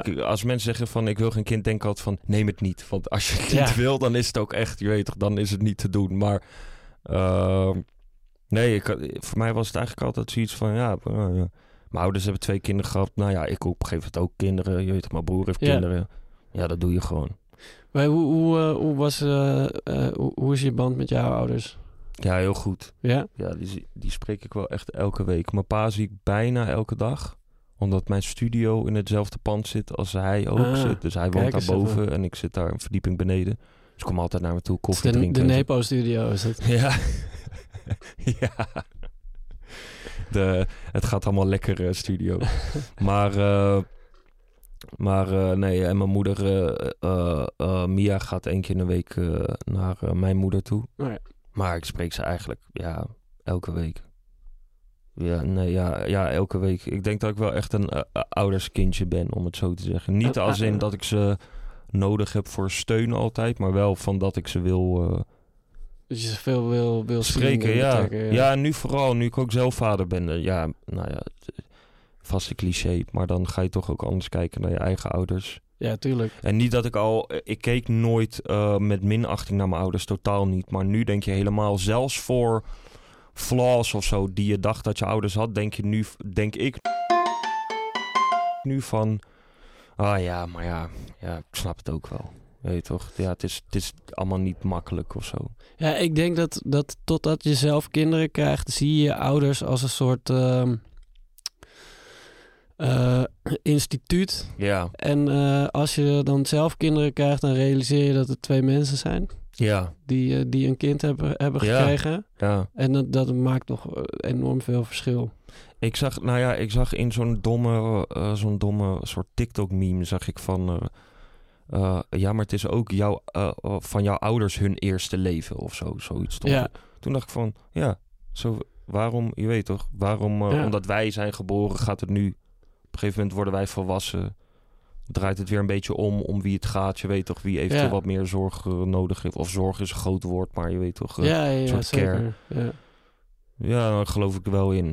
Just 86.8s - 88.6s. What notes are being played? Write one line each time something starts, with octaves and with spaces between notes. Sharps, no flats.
F5
F4
A#5
A5
A4
B5
C6
F5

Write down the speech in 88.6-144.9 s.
nu van, ah ja, maar ja, ja, ik snap het ook wel. Weet je toch? Ja, het is, het is allemaal niet makkelijk of zo. Ja, ik denk dat, dat totdat je zelf kinderen krijgt, zie je je ouders als een soort ehm, eh, instituut. Ja, En eh, als je dan zelf kinderen krijgt, dan realiseer je dat het twee mensen zijn ja, die, eh, die een kind hebben, hebben gekregen. ja. En dat, dat maakt toch enorm veel verschil. Ik zag, nou ja, ik zag in zo'n domme, zo'n domme soort TikTok-meme, zag ik van, ja, maar het is ook jouw, van jouw ouders hun eerste leven of zo, zoiets. stond Ja. Toen dacht ik van, ja, zo, waarom, je weet toch, waarom, Ja. omdat wij zijn geboren, gaat het nu, een gegeven moment worden wij volwassen, draait het weer een beetje om, om wie het gaat. Je weet toch, wie eventueel Ja. wat meer zorg eh, nodig heeft. Of zorg is een groot woord, maar je weet toch, eh, ja, ja, soort zeker. Ja. ja, daar geloof ik er wel in.